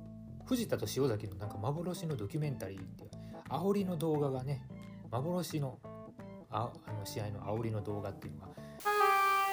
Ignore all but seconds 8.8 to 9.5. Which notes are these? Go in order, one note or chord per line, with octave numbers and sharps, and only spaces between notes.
G#4
G4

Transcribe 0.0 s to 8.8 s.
藤田と塩崎のなんか幻のドキュメンタリーっていう煽りの動画がね幻のああの試合の煽りの動画っていうのが